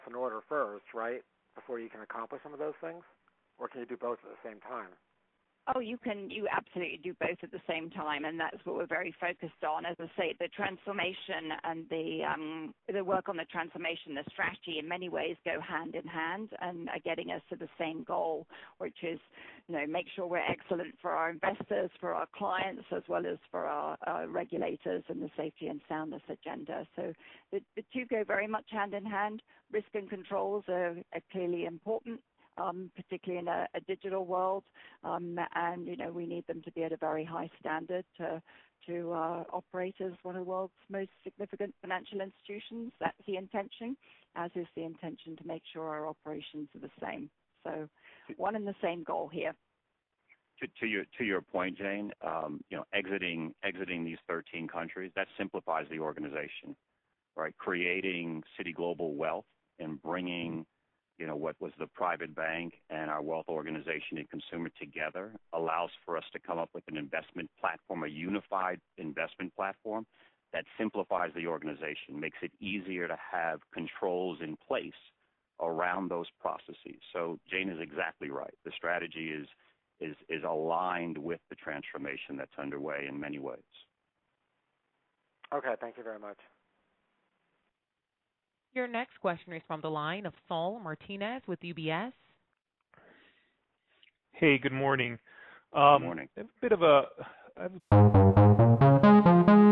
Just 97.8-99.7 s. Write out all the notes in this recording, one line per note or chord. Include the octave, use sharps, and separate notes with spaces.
G#2
G2
G#2
A#2
C#3
G#3
F3
G#3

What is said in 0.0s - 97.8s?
in order first, right? Before you can accomplish some of those things. Or can you do both at the same time? Oh, you can you absolutely do both at the same time, and that's what we're very focused on. As I say, the transformation and the um, the work on the transformation, the strategy in many ways go hand in hand and are getting us to the same goal, which is, you know, make sure we're excellent for our investors, for our clients, as well as for our regulators and the safety and soundness agenda. So the the two go very much hand in hand. Risk and controls are, are clearly important, Um, particularly in a digital world. Um, and, you know, we need them to be at a very high standard to uh, operate as one of the world's most significant financial institutions. That's the intention, as is the intention to make sure our operations are the same. So one and the same goal here. To your point, Jane, um, you know, exiting these 13 countries, that simplifies the organization, right? Creating Citi Global Wealth and bringing, you know, what was the private bank and our wealth organization and consumer together allows for us to come up with an investment platform, a unified investment platform that simplifies the organization, makes it easier to have controls in place around those processes. So Jane is exactly right. The strategy is is is aligned with the transformation that's underway in many ways. Okay. Thank you very much. Your next question is from the line of Saul Martinez with UBS. Hey, good morning. Good um, morning. I have a